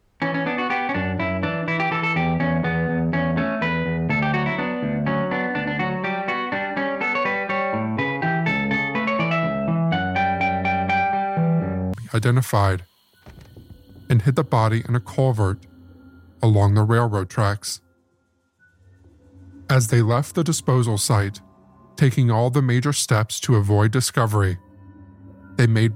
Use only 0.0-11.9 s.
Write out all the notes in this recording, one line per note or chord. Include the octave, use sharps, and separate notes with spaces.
E3 C#4
C#4
B3 D4
F#4
B3 G4
C#4
F#2 D4
F#2 E4
E3 D4
E3 E4
G4
E3 A4
A4
E2 G4
E2 C#4
E2 B3
E2
E2 C#4
A3 C#4
E2 B4
E2
D2 A4
G4
F#3 F#4
E4
B3 D4
D2
F#3 C#4
B3 D4
D2 D4
D4
F#3 F#4
G3 G4
B3 F#4
G3 D4
G3 C#4
B3 A4
C#5
G3 B4
G3 C#5
A2
C#3 B4
E3 G4
C#2 A4
C#3 A4
A3 B4
C#5
E3 D5
E5
C#2
E3
F#2 F#5
G3 G5
F#2 G5
G3 G5
G3 G5
G3
E3
F#2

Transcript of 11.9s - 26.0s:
be identified, and hid the body in a culvert along the railroad tracks. As they left the disposal site, taking all the major steps to avoid discovery, they made